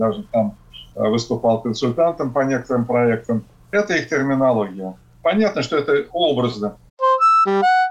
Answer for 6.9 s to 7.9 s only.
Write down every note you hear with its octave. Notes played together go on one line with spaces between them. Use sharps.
C5
E6
G3
F#5